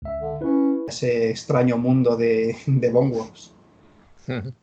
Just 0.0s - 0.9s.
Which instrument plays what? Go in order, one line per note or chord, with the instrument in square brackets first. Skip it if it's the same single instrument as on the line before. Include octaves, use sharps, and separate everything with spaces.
[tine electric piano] C#2 E5
[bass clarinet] D3
[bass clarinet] C#4 [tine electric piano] E4 B4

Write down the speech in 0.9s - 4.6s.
ese extraño mundo de, de Wars.